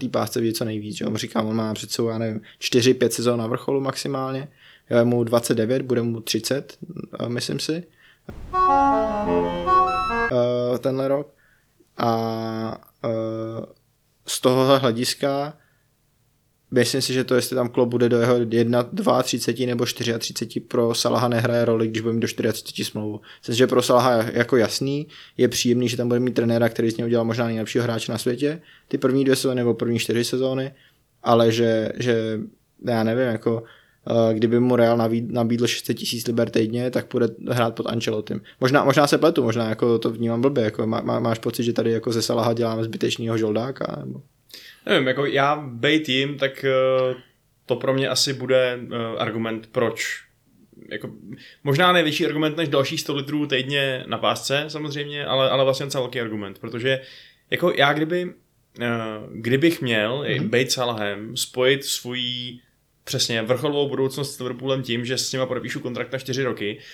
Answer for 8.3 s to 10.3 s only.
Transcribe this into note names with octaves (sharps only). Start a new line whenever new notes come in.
F#4
C#4
A3
G#3
F2
F3
F#4
E6
A#3